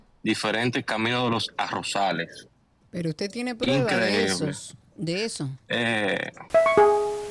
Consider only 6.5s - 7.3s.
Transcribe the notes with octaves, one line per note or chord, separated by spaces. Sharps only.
E5
C#6
G#4